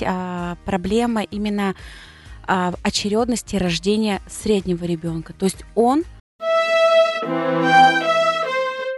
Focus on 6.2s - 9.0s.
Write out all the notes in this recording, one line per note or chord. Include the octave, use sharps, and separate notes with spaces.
E5
E3 C4
G5
E5
C5